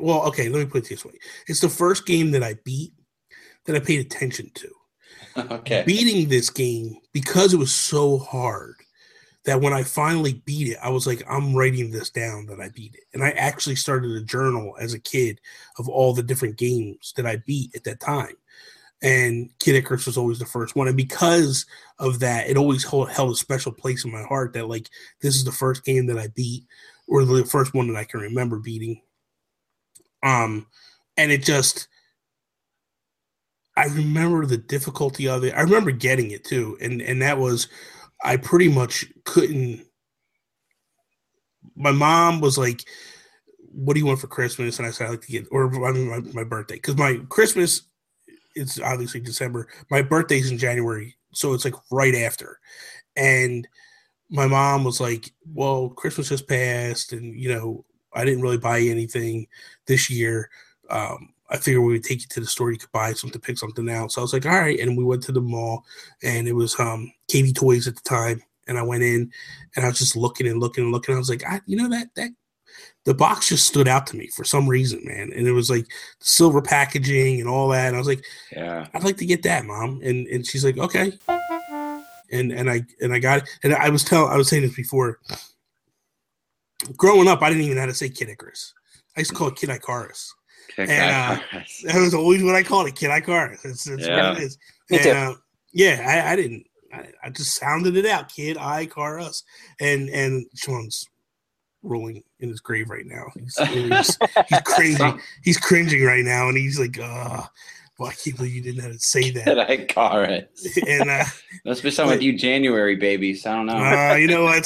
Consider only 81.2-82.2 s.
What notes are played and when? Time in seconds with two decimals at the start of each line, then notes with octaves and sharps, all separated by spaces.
81.29 F4 F5
81.50 E4
81.71 D4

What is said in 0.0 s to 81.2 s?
Well, okay, let me put it this way: it's the first game that I beat that I paid attention to. okay, Beating this game because it was so hard that when I finally beat it, I was like, I'm writing this down that I beat it. And I actually started a journal as a kid of all the different games that I beat at that time. And Kid Icarus was always the first one. And because of that, it always hold, held a special place in my heart that, like, this is the first game that I beat, or the first one that I can remember beating. Um, and it just, I remember the difficulty of it. I remember getting it too, and and that was I pretty much couldn't my mom was like, "What do you want for Christmas?" And I said, "I like to get or mean, my, my birthday because my Christmas it's obviously December. My birthday's in January, so it's like right after." And my mom was like, "Well, Christmas just passed, and you know, I didn't really buy anything this year. Um, I figured we would take you to the store. You could buy something, to pick something out. So I was like, all right. And we went to the mall, and it was um, KB Toys at the time. And I went in, and I was just looking and looking and looking. I was like, I, you know that that the box just stood out to me for some reason, man. And it was like silver packaging and all that. And I was like, Yeah. I'd like to get that, mom. And and she's like, okay.